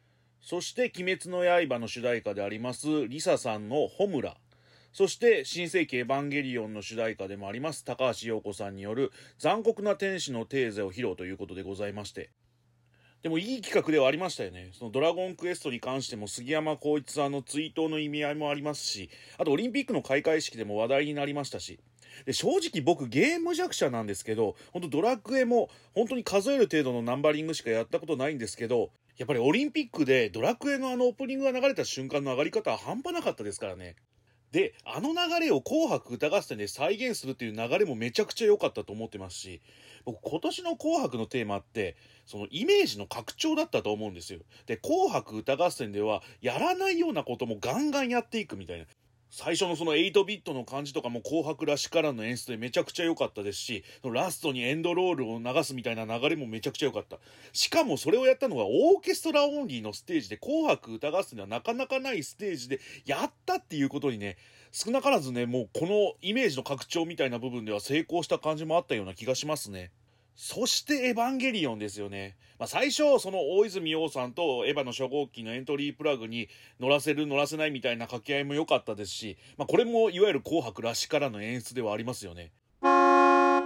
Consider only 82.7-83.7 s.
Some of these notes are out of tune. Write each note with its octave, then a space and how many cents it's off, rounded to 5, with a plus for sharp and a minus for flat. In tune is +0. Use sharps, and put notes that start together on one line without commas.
C#4 +0 F4 +25